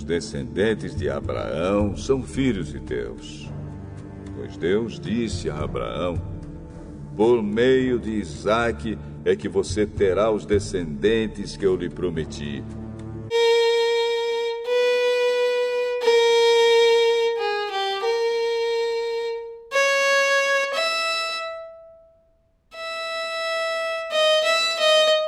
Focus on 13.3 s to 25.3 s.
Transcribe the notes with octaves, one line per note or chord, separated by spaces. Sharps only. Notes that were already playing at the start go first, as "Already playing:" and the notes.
Already playing: A#4
B4
A#4
G#4
G4
A#4
C#5
E5
E5
D#5
E5
D#5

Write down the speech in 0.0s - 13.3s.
descendentes de Abraão são filhos de Deus. Pois Deus disse a Abraão: Por meio de Isaque é que você terá os descendentes que eu lhe prometi.